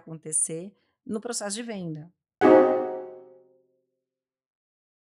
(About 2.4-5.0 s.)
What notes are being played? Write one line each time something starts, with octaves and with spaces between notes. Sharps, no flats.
C4 D#4 F#4 G#4 F#5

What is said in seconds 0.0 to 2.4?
acontecer no processo de venda.